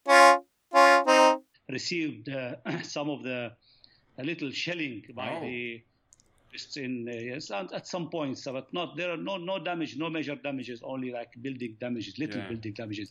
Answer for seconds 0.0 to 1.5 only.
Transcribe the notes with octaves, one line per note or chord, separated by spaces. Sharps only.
C#4 F4
C#4 F4
C4 D#4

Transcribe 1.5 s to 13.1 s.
received uh, some of the a little shelling by oh. the in uh, yes at some points but not there are no no damage no major damages only like building damages little yeah. building damages